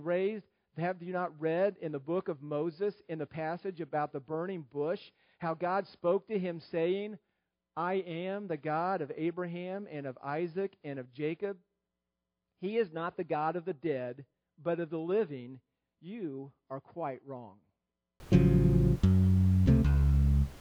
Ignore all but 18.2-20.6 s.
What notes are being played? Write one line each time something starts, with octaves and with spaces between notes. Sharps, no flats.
A1 C#3 F3 F#3
F#2
C#2 C3 G3 A3
C#2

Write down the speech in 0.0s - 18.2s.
raised, have you not read in the book of Moses, in the passage about the burning bush, how God spoke to him, saying, I am the God of Abraham and of Isaac and of Jacob? He is not the God of the dead, but of the living. You are quite wrong.